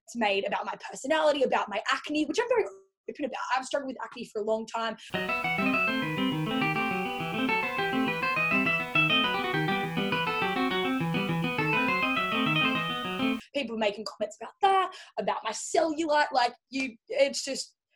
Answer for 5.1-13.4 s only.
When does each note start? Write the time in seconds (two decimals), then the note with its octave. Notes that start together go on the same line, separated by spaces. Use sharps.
5.14 F#3 D#5
5.29 B3 E5
5.44 E3 F#5
5.58 G3 E5
5.62 C4 D#5
5.73 F#3 E5
5.87 A3 C4 C5
6.02 D#3 B4
6.17 G3 C4
6.32 D#3
6.46 A3 C4
6.61 D#3 G4
6.75 A3 C4 G4
6.91 F#3
7.05 B3
7.20 E3
7.34 A3 C4
7.48 F#3 A4
7.63 B3 C5
7.78 E3 G4
7.93 A3 C4
8.07 E3 B4
8.22 B3 C5
8.36 E3 D#5
8.51 G3 C4 E5
8.65 E3 E5
8.80 B3
8.95 D#3 E5
9.10 A3 C4 D#5
9.24 F#3 B4
9.34 G4
9.39 B3
9.44 F#4
9.53 D#3 G4
9.68 G3 B3 G4
9.83 E3
9.97 G3 B3
10.12 E3 B4
10.27 B3 A4
10.42 F#3 G4
10.56 C4 F#4
10.71 F#3 F#4
10.85 C4
11.00 E3
11.14 G3 B3
11.29 E3
11.44 B3
11.58 D#3 A4
11.73 A3 C4 B4
11.88 F#3 C5
12.02 C4 D#5
12.17 F#3 E5
12.32 A3 C4 D#5
12.46 D#3 E5
12.56 D#5
12.61 A3 C4 C5
12.75 E3 D#5
12.90 B3
13.05 F#3
13.19 A3 C4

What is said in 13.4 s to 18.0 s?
People making comments about that, about my cellulite. Like you, it's just